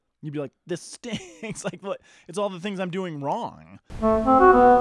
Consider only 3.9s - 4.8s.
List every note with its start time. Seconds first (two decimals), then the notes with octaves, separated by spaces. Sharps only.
4.01 A3
4.26 C4
4.40 F#4
4.53 B3